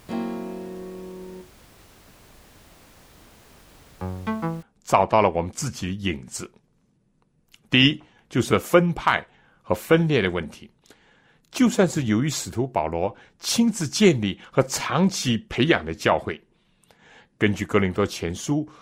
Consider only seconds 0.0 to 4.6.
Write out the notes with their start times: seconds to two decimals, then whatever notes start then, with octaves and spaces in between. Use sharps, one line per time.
0.09 F#3 A#3 C4 E4
4.01 F#2
4.27 A3
4.42 E3